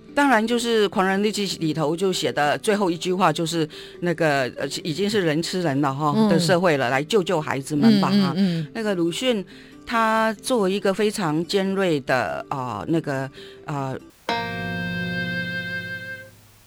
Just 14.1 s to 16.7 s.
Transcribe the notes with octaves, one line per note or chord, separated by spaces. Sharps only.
G#1 B2 F3 A#3 C5